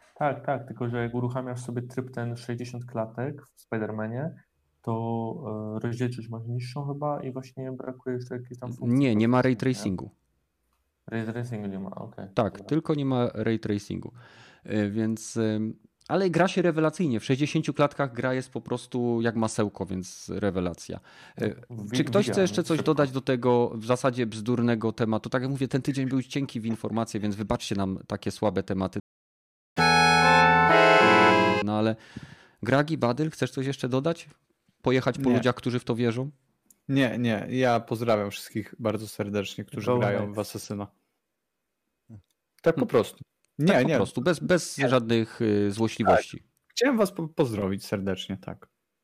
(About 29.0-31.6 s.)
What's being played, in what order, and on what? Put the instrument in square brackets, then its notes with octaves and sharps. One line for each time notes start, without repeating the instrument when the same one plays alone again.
[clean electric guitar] E2 [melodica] A4 F#5 [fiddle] G#5
[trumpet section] C4 C5 A5
[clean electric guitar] E3 D#4 [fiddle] G#4 C5 [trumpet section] E5
[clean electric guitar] G2 A#2 F#3 [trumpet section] E4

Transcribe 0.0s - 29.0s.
Tak, tak, tylko że jak uruchamiasz sobie tryb ten 60 klatek w Spider-Manie, to e, rozdzielczość masz niższą chyba i właśnie brakuje jeszcze jakiejś tam funkcji. Nie, nie ma ray tracingu. Ray tracingu nie ma, okej. Tak, Dobra. tylko nie ma ray tracingu. Y, Więc. Ale gra się rewelacyjnie. W 60 klatkach gra jest po prostu jak masełko, więc rewelacja. Wi- Czy ktoś chce jeszcze coś dodać do tego w zasadzie bzdurnego tematu? Tak jak mówię, ten tydzień był cienki w informacje, więc wybaczcie nam takie słabe tematy,